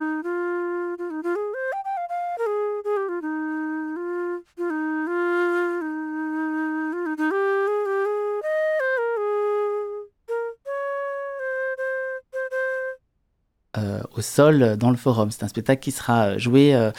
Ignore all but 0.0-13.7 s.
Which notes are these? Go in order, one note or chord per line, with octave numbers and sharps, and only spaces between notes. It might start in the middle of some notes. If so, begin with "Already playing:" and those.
Already playing: D#4
F4
F4
D#4
F4
G#4
C5
G5
G5
F5
F5
A#4
G#4
G#4
G4
F4
D#4
F4
F4
D#4
F4
D#4
F4
D#4
D#4
G4
G#4
G4
G#4
D#5
C5
A#4
G#4
A#4
C#5
C5
C5
C5
C5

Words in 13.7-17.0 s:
euh, au sol dans le forum. C'est un spectacle qui sera joué